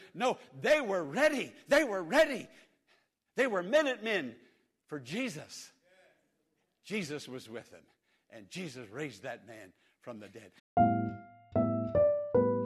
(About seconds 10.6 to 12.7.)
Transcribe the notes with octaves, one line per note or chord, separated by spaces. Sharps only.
A2 G3 B3 F5
A2 G3 B3 E5
D5
A2 G3 B3 B4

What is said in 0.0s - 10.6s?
No, they were ready. They were ready. They were minute men for Jesus. Jesus was with them, and Jesus raised that man from the dead.